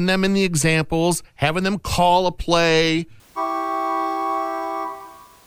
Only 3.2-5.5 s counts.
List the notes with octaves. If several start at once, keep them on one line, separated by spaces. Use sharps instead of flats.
E4 G4 C#6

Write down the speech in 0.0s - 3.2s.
them in the examples, having them call a play,